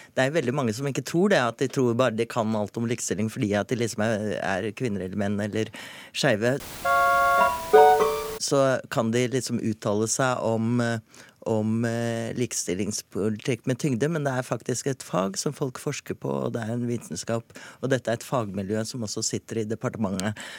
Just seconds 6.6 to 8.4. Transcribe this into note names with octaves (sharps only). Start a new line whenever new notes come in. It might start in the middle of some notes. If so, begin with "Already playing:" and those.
C#5 F5
E5 B5
A4 D5 F#5 A#5
A#4 C#6 D6